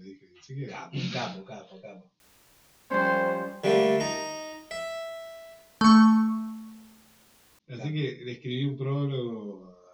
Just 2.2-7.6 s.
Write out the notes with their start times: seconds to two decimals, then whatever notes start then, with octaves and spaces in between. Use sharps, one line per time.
2.90 F3 G3 C#4 C5
3.64 D3 G3 A3 A#3
4.00 D#4 A#5
4.71 E5
5.81 A3 C#6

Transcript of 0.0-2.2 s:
dije. Así que, Capo, capo, capo, capo.